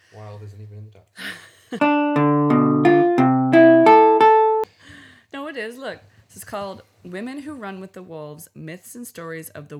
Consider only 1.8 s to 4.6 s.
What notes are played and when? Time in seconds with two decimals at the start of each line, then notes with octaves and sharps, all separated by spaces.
1.81 D4
2.16 D3
2.50 B2
2.85 F4
3.18 C3
3.53 E4
3.86 A4
4.21 A4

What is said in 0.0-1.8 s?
Wild isn't even in the top.